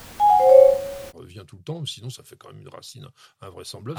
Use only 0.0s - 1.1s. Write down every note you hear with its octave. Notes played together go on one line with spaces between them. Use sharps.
G#5
F#5
C5
C#5